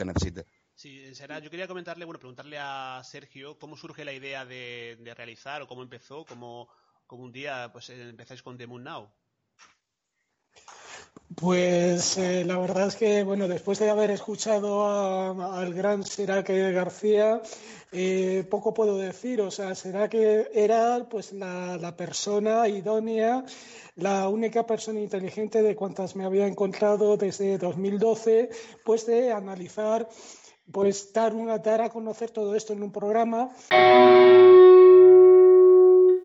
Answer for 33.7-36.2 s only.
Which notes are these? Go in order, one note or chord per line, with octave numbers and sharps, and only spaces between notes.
F#4 D#5 F#5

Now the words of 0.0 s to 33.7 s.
que necesite. Sí, será. Yo quería comentarle, bueno, preguntarle a Sergio cómo surge la idea de, realizar o cómo empezó, cómo, un día pues empezáis con The Moon Now. Pues eh, la verdad es que, bueno, después de haber escuchado al gran Seraque García, eh, poco puedo decir. O sea, será que era pues la, la, persona idónea, la única persona inteligente de cuantas me había encontrado desde 2012, pues de analizar pues dar una dar a conocer todo esto en un programa,